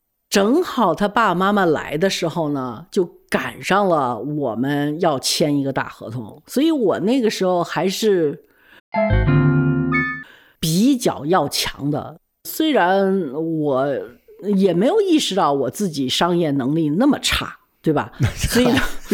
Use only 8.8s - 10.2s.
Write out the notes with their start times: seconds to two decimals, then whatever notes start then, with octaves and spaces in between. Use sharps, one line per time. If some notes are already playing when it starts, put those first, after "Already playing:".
8.94 G#3 E5 F5 A5
9.10 G#1 G#2 F#4 C5
9.27 D#2 D3 C4 F4
9.92 D#6 A6 C#7